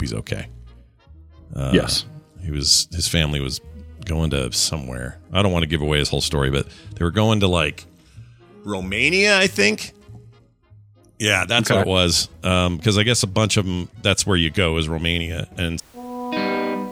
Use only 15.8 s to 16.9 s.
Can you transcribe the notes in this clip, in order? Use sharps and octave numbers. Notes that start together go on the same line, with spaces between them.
B3
G3 D#4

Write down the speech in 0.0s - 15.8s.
he's okay. Uh, yes. He was, his family was going to somewhere. I don't want to give away his whole story, but they were going to like Romania, I think. Yeah, that's Okay. what it was. Um, because I guess a bunch of them, that's where you go is Romania, and